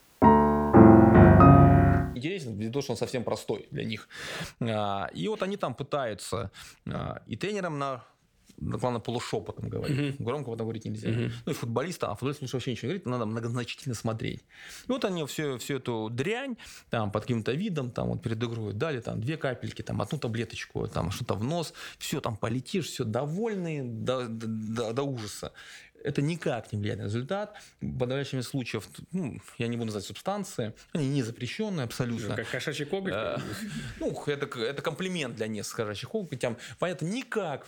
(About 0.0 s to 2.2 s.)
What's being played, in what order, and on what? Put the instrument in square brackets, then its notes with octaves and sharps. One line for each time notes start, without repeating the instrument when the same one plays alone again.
[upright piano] D2 A#5
C2 F2 A2
[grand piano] G1 D2 F3
[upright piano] C#3 D#6